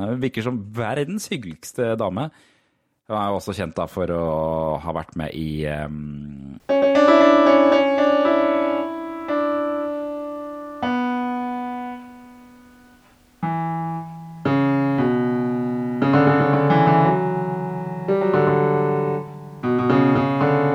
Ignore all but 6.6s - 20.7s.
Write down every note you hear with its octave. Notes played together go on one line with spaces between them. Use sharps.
C#4
C#4
D4
E4
D4
C#4
C#4
D4
E4
D4
B3
E3
C#3
B2
C#3
D3
C#3
C#3
D3
E3
E3
F#3
G3
F#3
D3
D3
B2
B2
C#3
C#3
D3